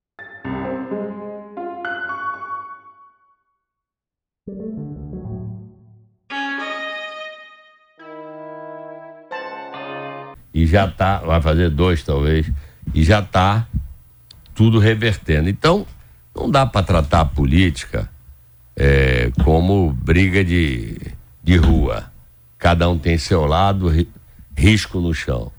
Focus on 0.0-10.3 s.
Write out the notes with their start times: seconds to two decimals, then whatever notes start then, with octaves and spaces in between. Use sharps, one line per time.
0.19 A6
0.45 C2
0.65 C4
0.91 G#3
1.57 F4
1.85 F#6
2.09 C#6
2.34 C#6
4.47 G3
4.60 A3
4.77 D3
4.96 D2
5.13 F#3
5.25 A2
6.30 C#4
6.60 D#5
7.99 D#3 E4
9.31 C#2 C5 F#5 A5
9.74 C#3 D#4 F4 D5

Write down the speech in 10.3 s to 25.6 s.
e já tá, vai fazer dois talvez, e já está tudo revertendo. Então, não dá para tratar a política é, como briga de, de rua. Cada um tem seu lado, risco no chão.